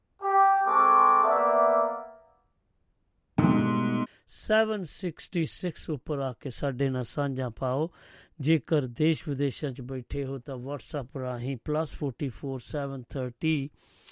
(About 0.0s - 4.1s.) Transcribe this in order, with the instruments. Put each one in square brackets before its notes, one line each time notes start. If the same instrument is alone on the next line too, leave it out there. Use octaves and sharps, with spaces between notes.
[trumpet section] G4
G#3 C4 G#4 A4 C#6 D6
A#3 B3 D5 E5
[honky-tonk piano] G#2 [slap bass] B2 G3 A3